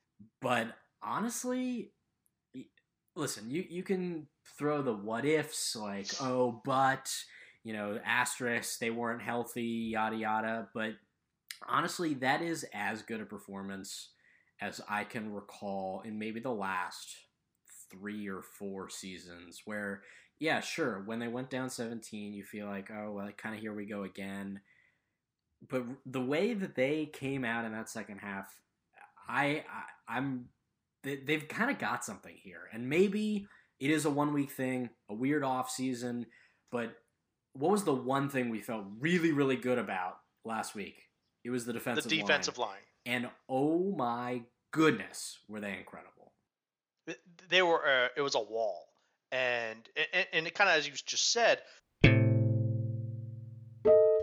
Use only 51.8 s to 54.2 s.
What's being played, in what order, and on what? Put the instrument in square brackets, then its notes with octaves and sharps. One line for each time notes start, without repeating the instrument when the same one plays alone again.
[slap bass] A2 C3
[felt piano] A4 D#5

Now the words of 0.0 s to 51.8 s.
but honestly, listen, you you can throw the what ifs like, oh, but you know, asterisk, they weren't healthy, yada yada. But honestly, that is as good a performance as I can recall in maybe the last three or four seasons. Where, yeah, sure, when they went down seventeen, you feel like, oh, well, kind of here we go again. But the way that they came out in that second half, I, I I'm they, they've kind of got something here, and maybe it is a one week thing, a weird off season. But what was the one thing we felt really really good about last week? It was the defensive line. The defensive defensive line. line. and oh my goodness, were they incredible! they were uh, it was a wall and and, and it kind of as you just said